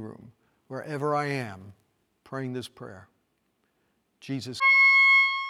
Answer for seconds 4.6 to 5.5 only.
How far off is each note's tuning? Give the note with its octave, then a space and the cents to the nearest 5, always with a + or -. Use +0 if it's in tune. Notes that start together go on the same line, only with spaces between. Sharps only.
C#6 -35